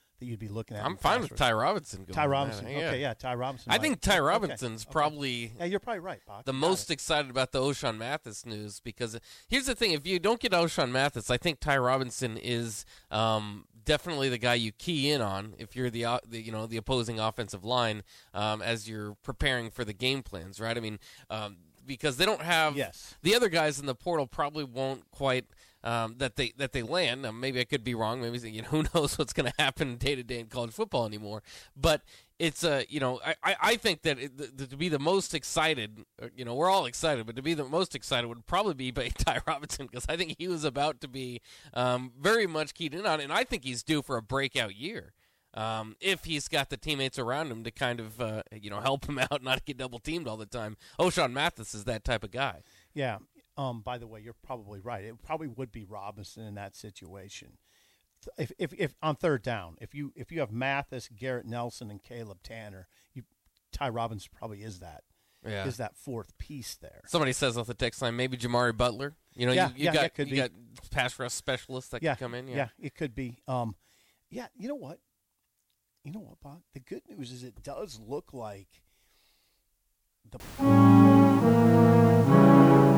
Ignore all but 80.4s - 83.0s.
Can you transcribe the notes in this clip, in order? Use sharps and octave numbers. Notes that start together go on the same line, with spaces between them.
A2 G3 C#4
A2 E3 A#3
C#3 E3 G3 C#4